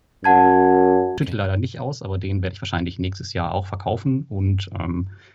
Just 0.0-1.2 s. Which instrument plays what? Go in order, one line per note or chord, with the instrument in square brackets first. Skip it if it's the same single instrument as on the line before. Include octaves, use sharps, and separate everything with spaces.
[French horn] F#2 [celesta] F#5 A5 G#6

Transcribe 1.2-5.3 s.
schüttet leider nicht aus, aber den werde ich wahrscheinlich nächstes Jahr auch verkaufen und ähm,